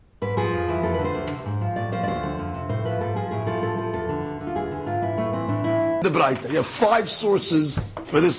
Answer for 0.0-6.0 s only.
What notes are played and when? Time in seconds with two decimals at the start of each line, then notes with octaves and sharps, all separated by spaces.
0.22 G#2 B4
0.37 F3 G#4
0.53 F2
0.68 E3
0.83 F2 A4
0.94 D3 B4
1.04 C5
1.15 D2
1.30 C3
1.46 G#2
1.61 F3
1.76 A2 D5
1.92 F3 C5
2.03 D5
2.08 D2 C5
2.23 D3
2.38 F2
2.54 C3
2.69 A2 C5
2.85 F3 B4
3.01 G#2 A4
3.16 F3 G#4
3.31 A2 G#4
3.47 F3 A4
3.62 A2 A4
3.78 F3 A4
3.93 E2 A4
4.09 D3
4.24 D2
4.40 D3
4.47 F4
4.55 E2 G#4
4.71 D3
4.86 G#2 F4
5.02 E3 E4
5.18 A2 A3
5.33 E3 C4
5.48 A2 D4
5.64 E3 E4